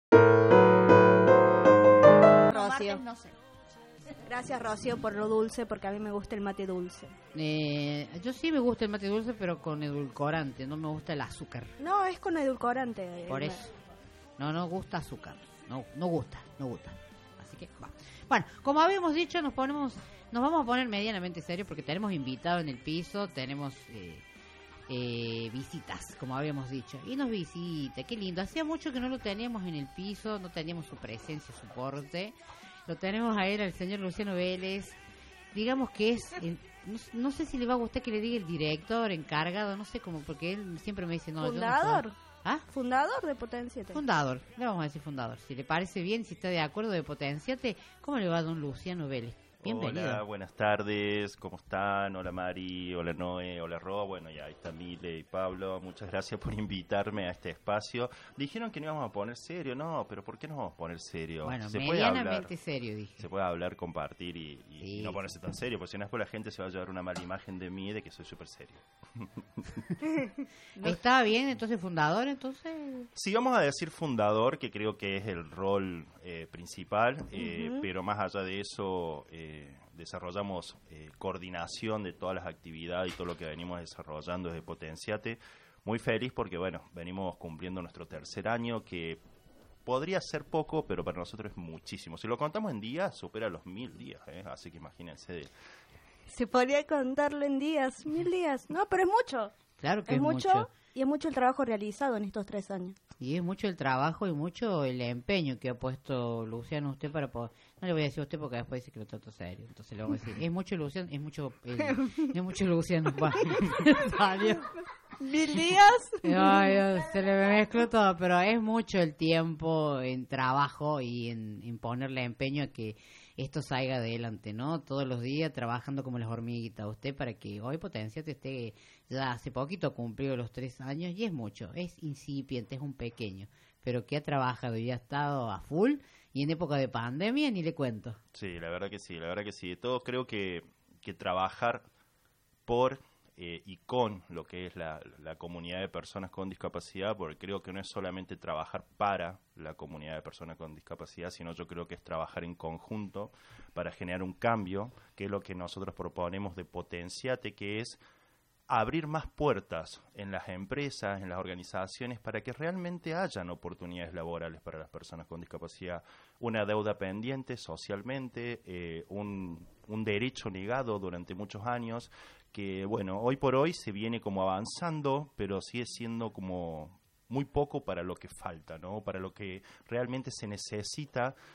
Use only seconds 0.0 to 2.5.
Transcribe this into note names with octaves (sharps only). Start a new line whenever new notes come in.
A2 A#4
F#3 B4
A2 B4
F#3 C5
G#2 C5
C5
D#3 G#3 D5
E5